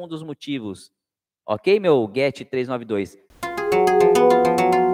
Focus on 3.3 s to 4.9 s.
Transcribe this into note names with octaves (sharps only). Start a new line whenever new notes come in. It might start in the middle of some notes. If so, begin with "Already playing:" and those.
F4
G#4
F#3
G#4
F3
B3
F4
F3
F#3
F4